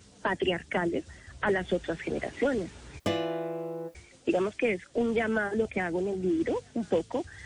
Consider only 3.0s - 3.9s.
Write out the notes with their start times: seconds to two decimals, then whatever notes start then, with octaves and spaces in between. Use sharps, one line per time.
3.06 E3 E4 F4 D5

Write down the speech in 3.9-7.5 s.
Digamos que es un llamado que hago en el libro, un poco,